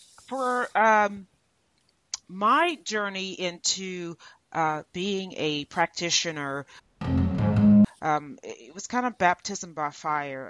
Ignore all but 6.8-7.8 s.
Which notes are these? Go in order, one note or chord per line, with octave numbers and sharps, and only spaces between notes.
F1 C2
F#3
G#2 D3
A2 G#3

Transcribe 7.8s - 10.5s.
um, it was kind of baptism by fire.